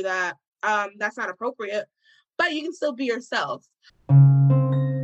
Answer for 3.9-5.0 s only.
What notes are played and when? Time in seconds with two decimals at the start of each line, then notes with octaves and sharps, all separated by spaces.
4.09 C#3
4.50 C4
4.72 A#6